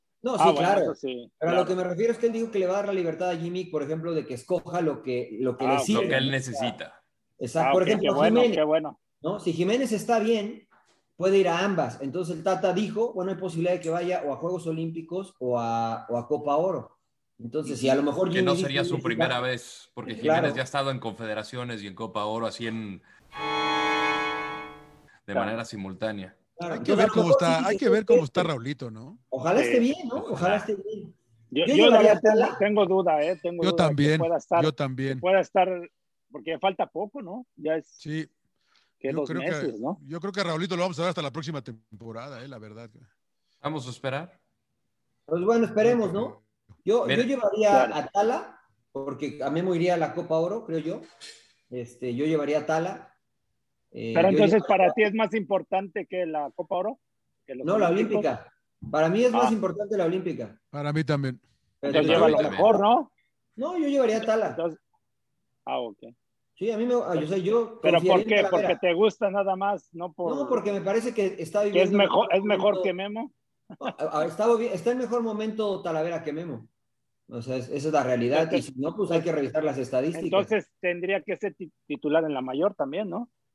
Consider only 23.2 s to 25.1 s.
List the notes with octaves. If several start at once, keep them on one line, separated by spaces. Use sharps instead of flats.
D3 D#4 A4 B4 G#5 C#6